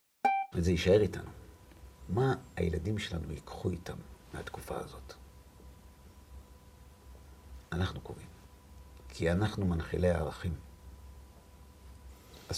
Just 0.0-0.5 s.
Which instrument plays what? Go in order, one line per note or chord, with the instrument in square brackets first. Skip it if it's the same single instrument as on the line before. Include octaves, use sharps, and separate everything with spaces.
[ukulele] G5